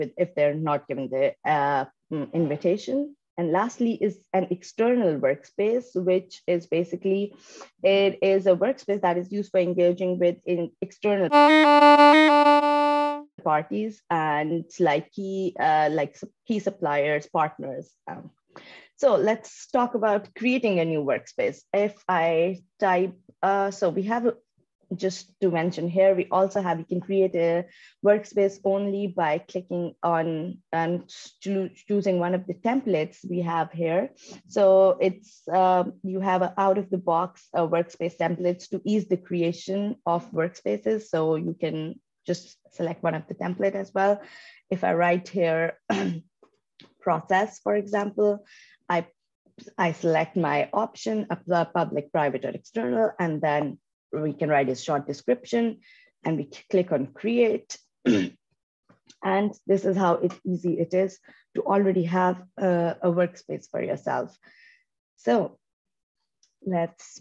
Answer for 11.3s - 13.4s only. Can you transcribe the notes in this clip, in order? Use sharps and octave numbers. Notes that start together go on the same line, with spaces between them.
D4
D#4
D4
D4
D4
D#4
D4
D4
D4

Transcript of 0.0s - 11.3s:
with if they're not given the uh, mm, invitation and lastly is an external workspace, which is basically, it is a workspace that is used for engaging with in external